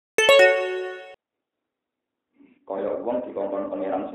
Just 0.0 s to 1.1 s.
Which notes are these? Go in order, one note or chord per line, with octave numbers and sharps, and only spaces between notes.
A4
C#5
F#4